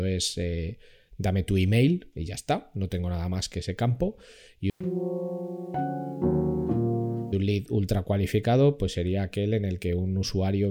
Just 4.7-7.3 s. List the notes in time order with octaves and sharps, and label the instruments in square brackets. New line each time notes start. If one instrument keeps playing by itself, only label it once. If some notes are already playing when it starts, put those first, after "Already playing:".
[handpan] F3 F#3
[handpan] D3 C#4 [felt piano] F#5
[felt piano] D#2 F#3
[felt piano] A#2 [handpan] G3 A#3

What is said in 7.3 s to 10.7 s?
un lead ultra cualificado, pues sería aquel en el que un usuario